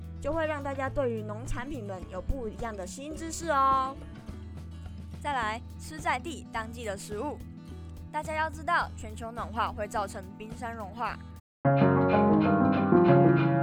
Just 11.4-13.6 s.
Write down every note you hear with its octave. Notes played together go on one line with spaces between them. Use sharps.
C#3
F#2
C#4
G#3
D#3
G2
C4
G3
F3
C#3
E3